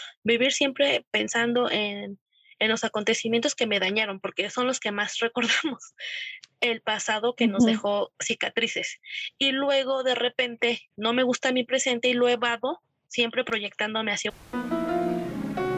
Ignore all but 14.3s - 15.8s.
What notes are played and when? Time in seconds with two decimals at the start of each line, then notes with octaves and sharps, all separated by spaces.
14.53 F3 A#3 B3 D#4
14.71 E4
14.88 F4
15.21 C3 D#3 G#3 C#4
15.57 F#4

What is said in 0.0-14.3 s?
vivir siempre pensando en en los acontecimientos que me dañaron, porque son los que más recordamos, el pasado que nos dejó cicatrices. Y luego de repente no me gusta mi presente y lo evado, siempre proyectándome hacia